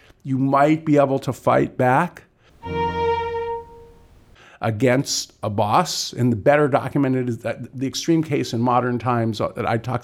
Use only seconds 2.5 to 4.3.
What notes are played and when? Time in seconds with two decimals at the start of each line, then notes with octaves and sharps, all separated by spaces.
2.64 F2 D#3 A#4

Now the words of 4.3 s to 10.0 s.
against a boss. And the better documented is that the extreme case in modern times, uh, I talk